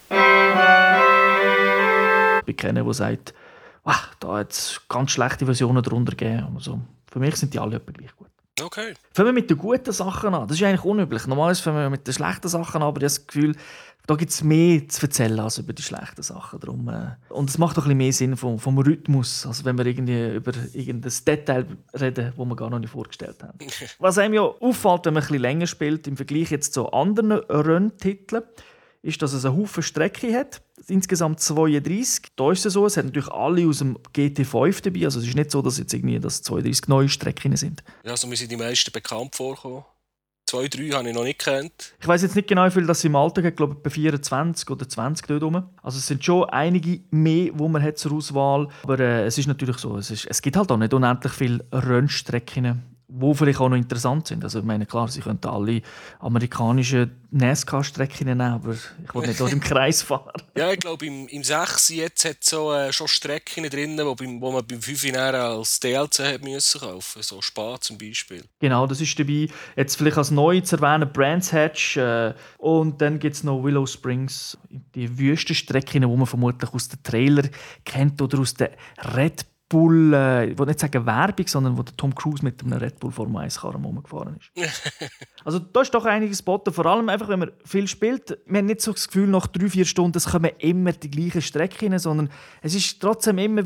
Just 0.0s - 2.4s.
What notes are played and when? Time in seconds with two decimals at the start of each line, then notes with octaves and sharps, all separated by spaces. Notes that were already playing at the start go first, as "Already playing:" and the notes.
0.11 G3 C5 E5
0.53 F#3 D5 F#5
0.93 G3 C5 E5
1.34 B4 D5
1.74 A4 C5